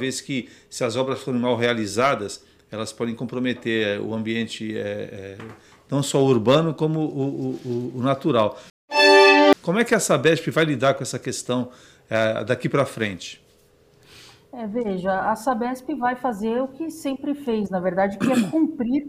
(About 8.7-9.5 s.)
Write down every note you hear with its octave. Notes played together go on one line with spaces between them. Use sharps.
D4 G4 A5